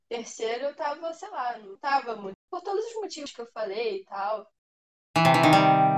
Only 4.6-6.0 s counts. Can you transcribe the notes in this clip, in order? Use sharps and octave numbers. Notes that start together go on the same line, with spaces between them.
E3
C3
E3
D#3
G3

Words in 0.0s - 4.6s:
terceira, eu tava, sei lá, não tava muito. Por todos os motivos que eu falei e tal.